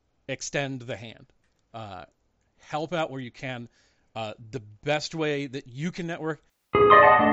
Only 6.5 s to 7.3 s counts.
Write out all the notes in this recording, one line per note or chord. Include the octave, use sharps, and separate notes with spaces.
G#4
D5 D#5 C6 D#6
D#5 F#5 A5
A3 D4